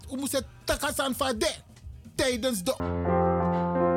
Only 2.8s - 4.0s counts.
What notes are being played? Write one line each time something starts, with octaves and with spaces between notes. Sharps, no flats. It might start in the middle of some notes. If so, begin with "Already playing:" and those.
Already playing: F2
F3 C4 G4 C5
F3
C4
F4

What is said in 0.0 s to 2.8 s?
hoe moest het takasan tijdens de